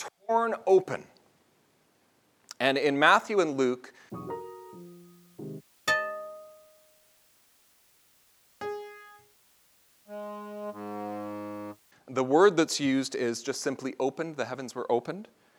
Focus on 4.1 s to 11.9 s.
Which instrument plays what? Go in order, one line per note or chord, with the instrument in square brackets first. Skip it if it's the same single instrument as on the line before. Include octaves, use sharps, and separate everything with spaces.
[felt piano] B1 E2 D4 C#6 D#6
F#4 A4 A#4 A#5
F3
C3 D#3 G#3
[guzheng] D#5 A5
[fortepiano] G#4
[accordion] G#3
G#2